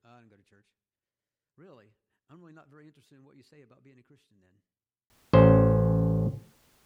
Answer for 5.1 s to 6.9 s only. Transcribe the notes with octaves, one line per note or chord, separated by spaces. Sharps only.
A1 C#4 C5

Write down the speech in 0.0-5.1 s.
Oh, I don't go to church. Really? I'm really not very interested in what you say about being a Christian then.